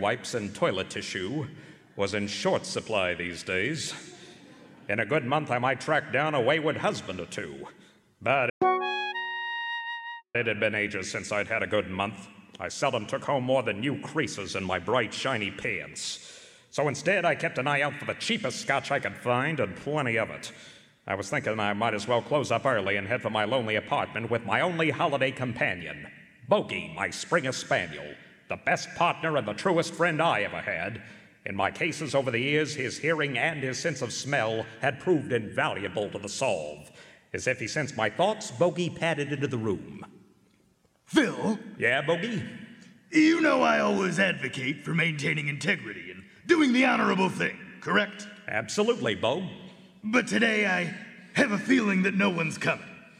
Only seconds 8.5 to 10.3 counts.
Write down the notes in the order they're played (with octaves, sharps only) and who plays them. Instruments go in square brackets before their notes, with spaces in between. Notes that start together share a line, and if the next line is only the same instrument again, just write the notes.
[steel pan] F#4 [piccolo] C#6
[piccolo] G#5
A#5